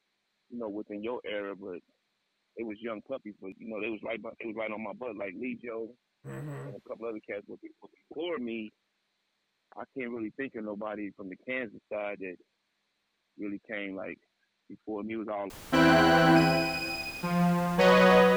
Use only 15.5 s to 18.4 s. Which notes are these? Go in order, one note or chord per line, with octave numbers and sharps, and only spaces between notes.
E2 C4 E4 G5 F#6
D#7
F3
F#3 B4 C#5 D#5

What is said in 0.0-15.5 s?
you know, within your era, but they was young puppies. But you know, they was right, by, they was right on my butt, like Lee Joe Mm-hmm. and a couple other cats. But before me, I can't really think of nobody from the Kansas side that really came like before me. It was all